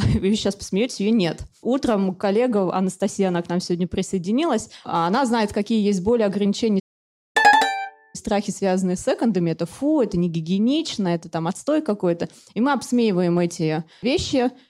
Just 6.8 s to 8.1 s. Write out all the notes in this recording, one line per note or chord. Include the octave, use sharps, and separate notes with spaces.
A5
G#5
A5
G5